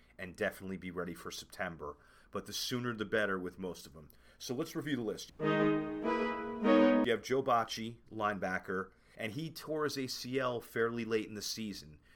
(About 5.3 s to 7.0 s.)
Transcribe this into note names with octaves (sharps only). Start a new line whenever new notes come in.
D#3 G#3 D#4
A#3 E4 G#4 B4
G#3 B3 D#4 A#4 C#5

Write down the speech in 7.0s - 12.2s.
You have Joe Bachie, linebacker, and he tore his ACL fairly late in the season.